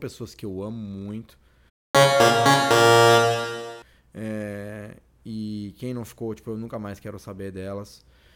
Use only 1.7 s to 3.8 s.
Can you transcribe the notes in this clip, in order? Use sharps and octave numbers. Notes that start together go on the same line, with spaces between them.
C#3 C#4
A#2 A#3
C#3 C#4
A#2 A#3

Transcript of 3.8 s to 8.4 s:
É, e quem não ficou, tipo, eu nunca mais quero saber delas.